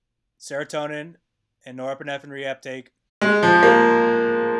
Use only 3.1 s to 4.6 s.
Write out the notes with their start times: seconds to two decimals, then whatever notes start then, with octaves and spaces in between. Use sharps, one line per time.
3.21 G#3
3.43 F3
3.63 A#3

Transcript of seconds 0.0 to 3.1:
serotonin and norepinephrine reuptake,